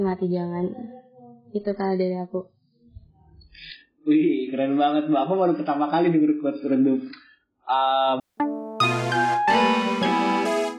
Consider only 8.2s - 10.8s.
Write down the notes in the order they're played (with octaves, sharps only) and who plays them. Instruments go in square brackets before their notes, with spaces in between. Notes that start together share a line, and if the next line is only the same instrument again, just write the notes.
[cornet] A3 [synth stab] D4
[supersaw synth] B2 F4 [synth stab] D#6
[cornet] G#5 [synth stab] G6
[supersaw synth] G3 [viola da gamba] A3 A#3 B4 [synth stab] A5
[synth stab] F#3 G#6 [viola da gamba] B3 E4 [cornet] G#5
[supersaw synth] G#4 [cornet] E5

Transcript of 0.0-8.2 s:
mati jangan. Itu kalau dari aku. Wih, keren banget Mbak. Aku baru pertama kali denger quotes redup. Uh,